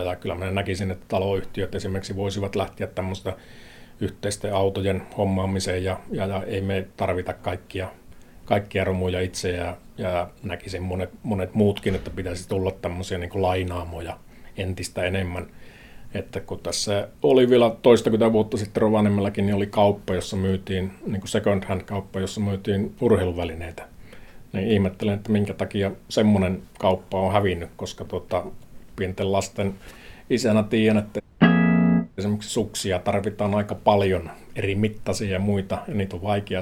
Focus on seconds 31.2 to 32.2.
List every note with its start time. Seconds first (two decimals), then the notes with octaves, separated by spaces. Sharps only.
31.42 F2 F3 A#3 G#4 E5